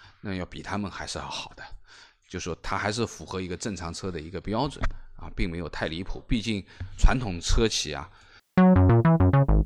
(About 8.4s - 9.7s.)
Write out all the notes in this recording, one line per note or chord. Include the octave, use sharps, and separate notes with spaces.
F#3
F#2
A#2
E3
F#2
C#3
G#1